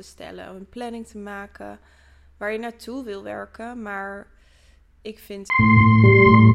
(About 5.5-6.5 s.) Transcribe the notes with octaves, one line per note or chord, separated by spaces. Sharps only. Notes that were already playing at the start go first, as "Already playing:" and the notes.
Already playing: C6
A2
A2
G3
A2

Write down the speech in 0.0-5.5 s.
stellen, een planning te maken waar je naartoe wil werken. Maar ik vind